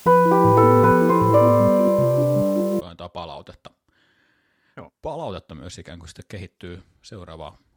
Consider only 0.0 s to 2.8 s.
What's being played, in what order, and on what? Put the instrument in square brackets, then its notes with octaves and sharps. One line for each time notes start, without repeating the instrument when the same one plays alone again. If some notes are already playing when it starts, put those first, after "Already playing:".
[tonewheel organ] F3 [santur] B4
[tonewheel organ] E4
[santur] G4
[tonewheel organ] A2
[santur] A4
[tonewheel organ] B3
[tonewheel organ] F3 [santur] B4
[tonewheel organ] E4
[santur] C5
[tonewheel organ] A2
[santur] D5
[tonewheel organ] B3
G3
F4
C3
D4
G3
F4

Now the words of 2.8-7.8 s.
antaa palautetta. Joo. Palautetta myös ikään kuin sitten kehittyy seuraavaa